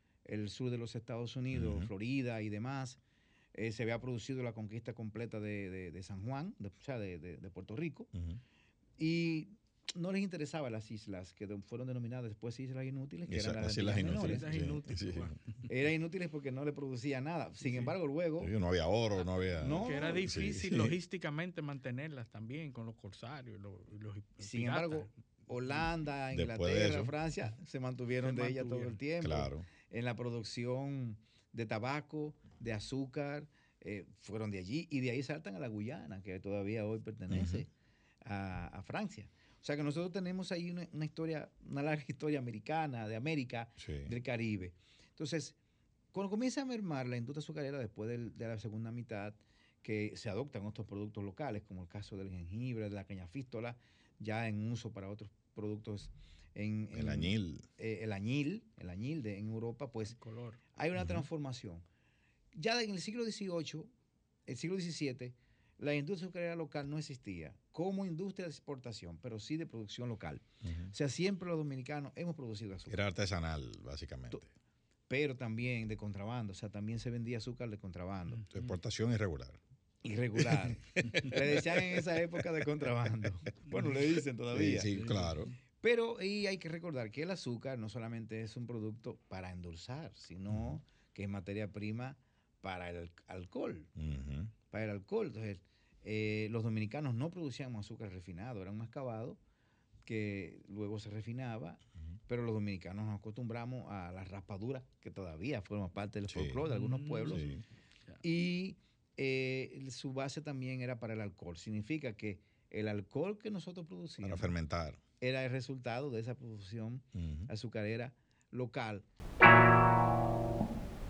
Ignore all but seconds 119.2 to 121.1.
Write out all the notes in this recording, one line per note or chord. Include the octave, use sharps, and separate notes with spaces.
A#2 E3 F#3 E4 F#4 A#4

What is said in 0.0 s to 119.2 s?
el sur de los Estados Unidos. Florida y demás. Eh, se había producido la conquista completa de, de- de San Juan, de- o sea, de, Puerto Rico. Y no les interesaban las islas que fueron denominadas después islas inútiles, que Esa- eran las así las Antillas inútiles. menores. Islas Sí, inútiles, sí. Eran inútiles porque no le producía nada. Sin embargo, luego... No había oro, no había. No, que era difícil sí. logísticamente mantenerlas también con los corsarios y los, Sin piratas. embargo, Holanda, de Inglaterra, eso. Francia se mantuvieron Se de ella todo el tiempo. Claro. En la producción de tabaco, de azúcar, eh, fueron de allí y de ahí saltan a la Guyana, que todavía hoy pertenece a, a Francia. O sea que nosotros tenemos ahí una, una historia, una larga historia americana, de América, Sí. del Caribe. Entonces, cuando comienza a mermar la industria azucarera después del- de la segunda mitad, que se adoptan otros productos locales, como el caso del jengibre, de la cañafístola, ya en uso para otros productos en, El en- añil. eh, el añil, el añil de, en Europa, pues color. hay una transformación. Ya en el siglo XVIII, el siglo XVII, la industria azucarera local no existía como industria de exportación, pero sí de producción local. O sea, siempre los dominicanos hemos producido azúcar, Era artesanal, básicamente. pero también de contrabando. O sea, también se vendía azúcar de contrabando. Exportación irregular. Irregular. le decían en esa época de contrabando. Bueno, le dicen todavía. Sí, sí, claro. Pero y hay que recordar que el azúcar no solamente es un producto para endulzar, sino que es materia prima para el alcohol. Ujú. Para el alcohol. Entonces, eh, los dominicanos no producían azúcar refinado, era un mascabado que luego se refinaba, pero los dominicanos nos acostumbramos a la raspadura, que todavía forma parte del Sí. folclore de algunos pueblos. Sí. Y eh, su base también era para el alcohol. Significa que el alcohol que nosotros Para producíamos fermentar. era el resultado de esa producción Ujú. azucarera local